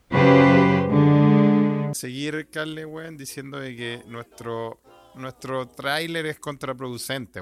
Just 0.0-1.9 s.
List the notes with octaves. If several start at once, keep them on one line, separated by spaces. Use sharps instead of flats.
F#2 C#3 F#3 G4 B4 C5
D3 G#3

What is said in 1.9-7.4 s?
seguir, Carle, weón, diciendo de que nuestro, nuestro tráiler es contraproducente,